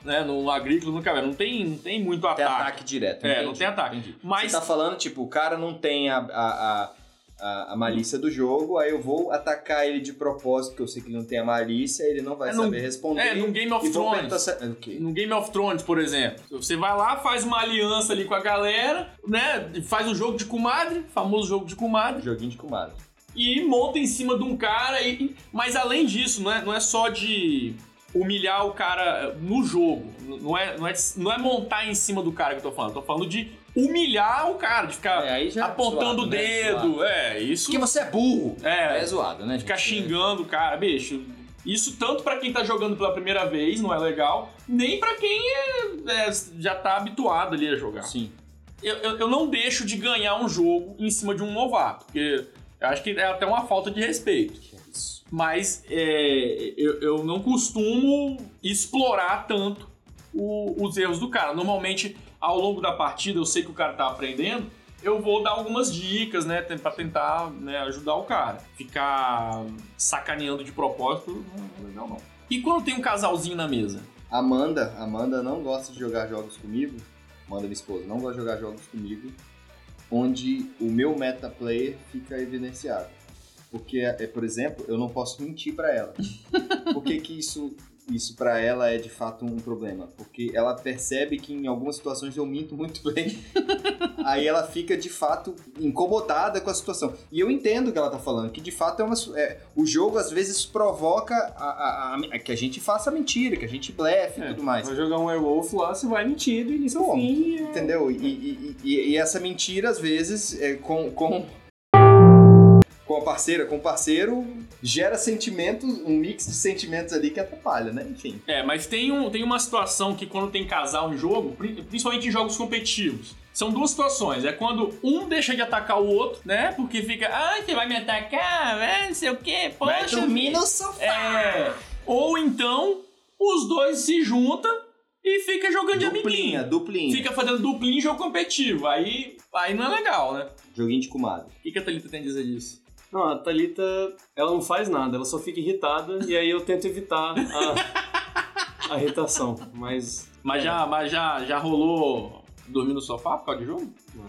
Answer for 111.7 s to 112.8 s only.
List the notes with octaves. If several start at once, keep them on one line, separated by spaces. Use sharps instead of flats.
A2 G4
F3
A2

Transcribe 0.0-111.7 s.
né, no agrícola, no cabelo. Não tem, não tem muito Tem ataque. ataque direto. É, entendi, não tem ataque. entendi. Mas Você tá falando, tipo, o cara não tem a, a, a, a- malícia do jogo, aí eu vou atacar ele de propósito, porque eu sei que ele não tem a malícia, ele não vai É, num- saber responder. é, num Game of Thrones. perguntar- O quê? no Game of Thrones, por exemplo, você vai lá, faz uma aliança ali com a galera, né? Faz o jogo de comadre, famoso jogo de comadre, Joguinho de comadre. E monta em cima de um cara. E, mas além disso, não é, não é só de humilhar o cara no jogo. Não é, não, é, não é montar em cima do cara que eu tô falando. Eu tô falando de humilhar o cara, de ficar É, aí já é apontando zoado, o né? dedo. Zoado. É, isso. Porque você é burro. É, É zoado, né? Ficar xingando o cara, bicho. Isso tanto pra quem tá jogando pela primeira vez, não é legal, nem pra quem é- é, já tá habituado ali a jogar. Sim. Eu, eu, eu não deixo de ganhar um jogo em cima de um novato, porque eu acho que é até uma falta de respeito. É. Mas é, eu, eu não costumo explorar tanto o- os erros do cara. Normalmente, ao longo da partida, eu sei que o cara tá aprendendo, eu vou dar algumas dicas, né, pra tentar né, ajudar o cara. Ficar sacaneando de propósito não é legal, não. E quando tem um casalzinho na mesa? Amanda, Amanda não gosta de jogar jogos comigo. Amanda, minha esposa, não gosta de jogar jogos comigo onde o meu meta player fica evidenciado. Porque, é, por exemplo, eu não posso mentir pra ela. Por que, que isso, isso para ela é de fato um problema? Porque ela percebe que em algumas situações eu minto muito bem. Aí ela fica de fato incomodada com a situação. E eu entendo o que ela tá falando, que de fato é uma. é, o jogo às vezes provoca a, a- a- que a gente faça mentira, que a gente blefe e É, tudo mais. Vai jogar um Werewolf lá, você vai mentir do início ao Pô, fim. é- Entendeu? E, e- e- e essa mentira, às vezes, é, com, com,